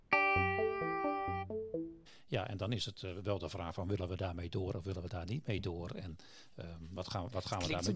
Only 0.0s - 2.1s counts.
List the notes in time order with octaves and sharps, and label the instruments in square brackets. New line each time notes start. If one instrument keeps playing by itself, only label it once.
[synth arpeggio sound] D4 [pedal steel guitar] G4
[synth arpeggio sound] F#2
A3
E3
D4
F#2
A3
E3